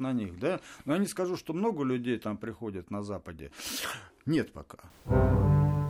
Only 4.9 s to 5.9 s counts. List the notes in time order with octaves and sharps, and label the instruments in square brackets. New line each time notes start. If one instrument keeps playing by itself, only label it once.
[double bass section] B1 E2 G2 C3
D3